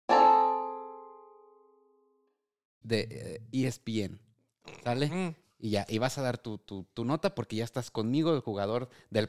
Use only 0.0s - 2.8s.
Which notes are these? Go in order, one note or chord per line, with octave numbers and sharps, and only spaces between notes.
C4 G#4 A4 C#5 A#5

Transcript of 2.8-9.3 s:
de eh, ESPN, ¿sale? Mm. Y ya, y vas a dar tu, tu- tu nota porque ya estás conmigo, el jugador del